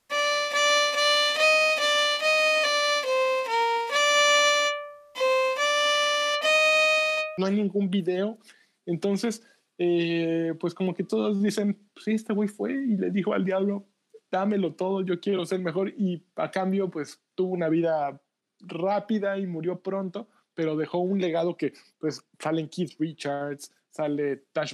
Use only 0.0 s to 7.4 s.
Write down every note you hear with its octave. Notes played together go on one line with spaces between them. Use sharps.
D5
D5
D5
D#5
D5
D#5
D5
C5
A#4
D5
C5
D5
D#5